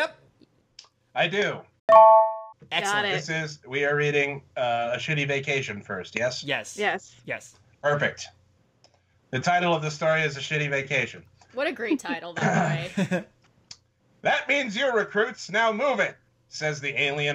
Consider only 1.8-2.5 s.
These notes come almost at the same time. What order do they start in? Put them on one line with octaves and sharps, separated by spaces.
E5 C#6 A5